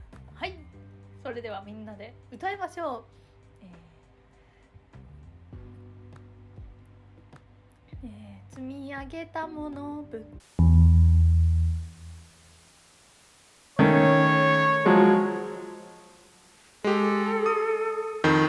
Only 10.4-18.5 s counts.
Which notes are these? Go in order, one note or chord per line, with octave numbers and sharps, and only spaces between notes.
E2
D#3 A3 C#4 C#5
F3 F#3 G#3
G#3 G4 A4
D#6
F2 D#3 G6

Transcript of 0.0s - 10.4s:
はいそれではみんなで。歌いましょう、えーえー積み上げたものをぶっ